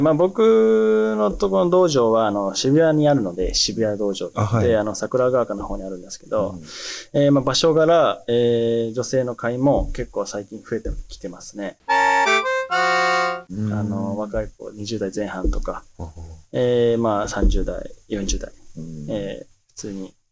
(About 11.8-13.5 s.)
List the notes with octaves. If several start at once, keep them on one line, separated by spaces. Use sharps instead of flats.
C#4 A#4 A5
A3 G4 D6
C5
F3 F#4 F6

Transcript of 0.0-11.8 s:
まあ僕のところの道場は、あの、渋谷にあるので、渋谷道場ってあ,、あはいの、桜川丘の方にあるんですけど、えーまあ場所柄、えー女性の会も結構最近増えてきてますね。